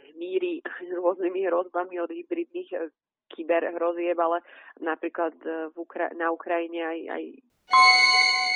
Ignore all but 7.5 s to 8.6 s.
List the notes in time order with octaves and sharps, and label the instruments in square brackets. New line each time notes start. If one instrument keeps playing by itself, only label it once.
[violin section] F#5 C7 C#7 [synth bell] C6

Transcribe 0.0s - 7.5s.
hmíri rôznymi hrozbami od hybridných e, kyberhrozieb, ale napríklad v Ukra- na Ukrajine aj, aj